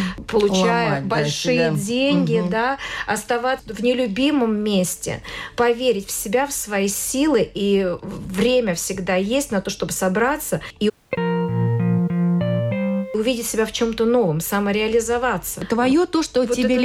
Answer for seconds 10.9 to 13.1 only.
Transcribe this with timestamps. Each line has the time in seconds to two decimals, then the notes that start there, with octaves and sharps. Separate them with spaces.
11.13 C5
11.17 F3 A#4
11.48 A#2
11.79 F3
12.10 F3
12.41 A#2 D5
12.71 G3 C5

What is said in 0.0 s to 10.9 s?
получая Ломать, большие да, деньги, угу. да, оставаться в нелюбимом месте, поверить в себя, в свои силы, и время всегда есть на то, чтобы собраться и